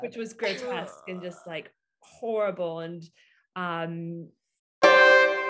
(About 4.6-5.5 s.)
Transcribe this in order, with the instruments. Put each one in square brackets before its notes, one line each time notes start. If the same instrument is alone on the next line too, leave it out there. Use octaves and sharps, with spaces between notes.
[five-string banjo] G4 D5 [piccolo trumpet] C5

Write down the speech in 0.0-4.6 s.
Which was grotesque and just like horrible and um